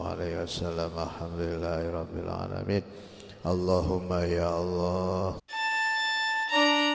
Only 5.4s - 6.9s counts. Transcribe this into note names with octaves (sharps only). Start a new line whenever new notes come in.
A5
D4 A#5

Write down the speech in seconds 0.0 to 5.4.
عليه وسلم. الحمد لله رب العالمين. اللهم يا الله